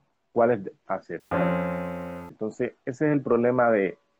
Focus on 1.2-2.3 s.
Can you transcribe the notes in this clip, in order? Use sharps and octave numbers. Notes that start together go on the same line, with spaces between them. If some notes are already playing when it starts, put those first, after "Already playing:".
F2 C4 C#4